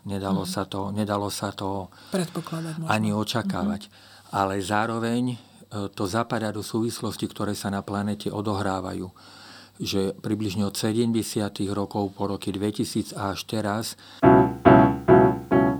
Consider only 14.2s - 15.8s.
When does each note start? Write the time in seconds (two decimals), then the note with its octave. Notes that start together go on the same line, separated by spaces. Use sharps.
14.22 C#2 B2 F#3 C#4 E4
14.65 C#2 B2 F#3 C#4 E4
15.08 C#2 B2 F#3 C#4 E4
15.51 C#2 B2 F#3 C#4 E4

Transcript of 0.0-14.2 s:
Nedalo, mm. sa, to, nedalo sa to Predpokladať možno. ani očakávať. Mm-hmm. Ale zároveň e, to zapadá do súvislosti, ktoré sa na planete odohrávajú. Že približne od 70. rokov po roky 2000 až teraz